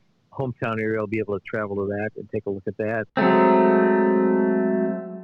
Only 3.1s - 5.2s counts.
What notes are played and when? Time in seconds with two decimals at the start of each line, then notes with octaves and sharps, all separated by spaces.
3.17 F#3 G#3 A3 C4